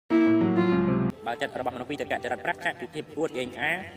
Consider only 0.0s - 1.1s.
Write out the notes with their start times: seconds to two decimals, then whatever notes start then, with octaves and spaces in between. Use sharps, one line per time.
0.10 A#3 E4
0.26 A2
0.41 F#3
0.56 F3 F4
0.72 C#2
0.88 C3